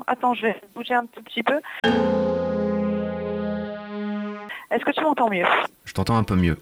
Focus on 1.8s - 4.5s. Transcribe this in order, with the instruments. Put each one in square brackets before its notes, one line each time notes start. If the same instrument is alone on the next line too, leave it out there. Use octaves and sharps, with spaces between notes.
[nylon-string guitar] F2 B3 [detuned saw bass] G#3 [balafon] A#3 A4 C5